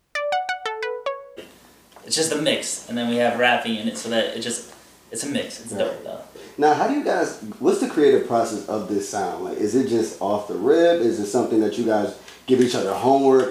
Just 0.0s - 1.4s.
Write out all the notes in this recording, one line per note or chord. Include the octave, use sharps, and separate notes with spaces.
D5
F#5
F#5
A4
B4
C#5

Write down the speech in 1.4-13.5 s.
like it's just a mix, and then we have rapping in it, so that it just it's a mix. It's Right. dope though. Now, how do you guys? What's the creative process of this sound? Like, is it just off the rip? Is it something that you guys give each other homework?